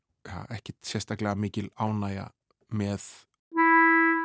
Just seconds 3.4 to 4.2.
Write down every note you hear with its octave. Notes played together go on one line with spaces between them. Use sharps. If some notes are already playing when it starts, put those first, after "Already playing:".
E4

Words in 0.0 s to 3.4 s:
ja, ekki sérstaklega mikil ánægja með